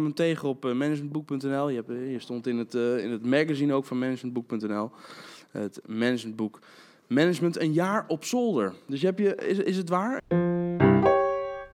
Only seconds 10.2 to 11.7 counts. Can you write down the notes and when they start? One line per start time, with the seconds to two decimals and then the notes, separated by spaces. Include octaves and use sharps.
10.31 F3
10.80 C2 G2
11.02 G4 C#5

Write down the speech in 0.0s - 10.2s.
hem tegen op eh, managementboek.nl. Je, eh, stond in het, eh, in het magazine ook van managementboek.nl. Het managementboek. Management een jaar op zolder. Dus je je, is, is het waar,